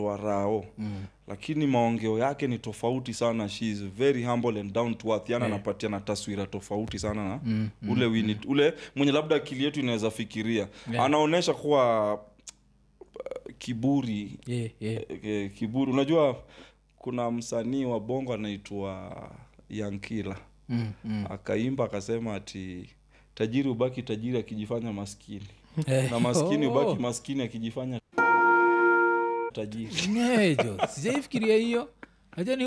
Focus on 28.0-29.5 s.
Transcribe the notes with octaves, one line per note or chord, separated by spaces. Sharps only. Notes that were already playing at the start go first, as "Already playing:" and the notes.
F4 A#4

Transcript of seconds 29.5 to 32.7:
tajiri nejo sijaifikiria hiyo aja ni